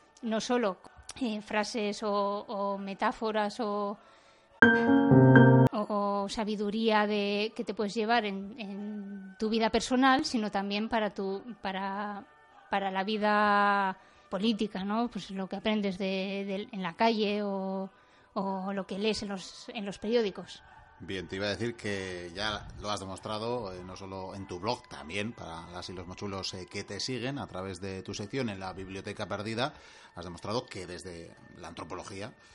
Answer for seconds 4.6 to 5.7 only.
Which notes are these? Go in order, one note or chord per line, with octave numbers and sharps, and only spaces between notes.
A#3 G6
C#4
C3
A#3 G6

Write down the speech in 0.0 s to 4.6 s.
no solo eh, frases o metáforas o,